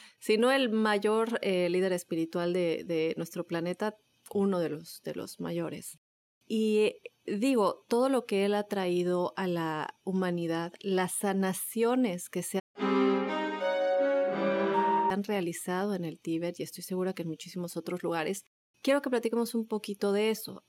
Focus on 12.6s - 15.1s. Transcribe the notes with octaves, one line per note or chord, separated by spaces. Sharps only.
G3 C4 G#4
D#4
C#5 F#5
C#4 F#4
E3 G3 G#3
A#5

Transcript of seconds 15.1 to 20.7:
han realizado en el Tíbet, y estoy segura que en muchísimos otros lugares, quiero que platiquemos un poquito de eso.